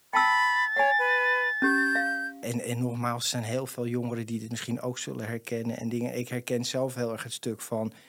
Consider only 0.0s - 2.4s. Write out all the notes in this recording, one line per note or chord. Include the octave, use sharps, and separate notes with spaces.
G5 A5 B5 E6 A6
C#5 F#5 G#5
B4
C#4 G4 G6
F5